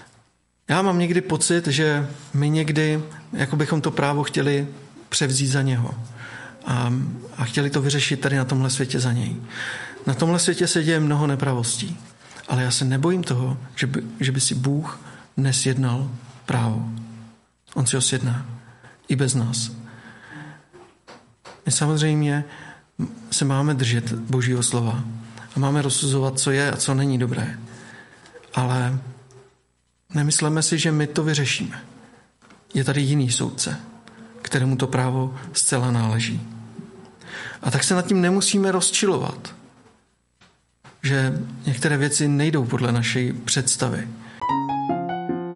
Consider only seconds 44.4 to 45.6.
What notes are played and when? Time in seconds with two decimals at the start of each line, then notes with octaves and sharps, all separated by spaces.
44.41 B5
44.49 C#3 A#5
44.69 G#5
44.89 F3 F5
45.09 F#5
45.29 F3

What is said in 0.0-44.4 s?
já mám někdy pocit, že my někdy, jako bychom to právo chtěli převzít za něho a, a chtěli to vyřešit tady na tomhle světě za něj. Na tomhle světě se děje mnoho nepravostí, ale já se nebojím toho, že by, že by si Bůh nesjednal právo. On si ho sjedná i bez nás. My samozřejmě se máme držet Božího slova a máme rozsuzovat, co je a co není dobré. Ale nemyslíme si, že my to vyřešíme. Je tady jiný soudce, kterému to právo zcela náleží. A tak se nad tím nemusíme rozčilovat, že některé věci nejdou podle naší představy.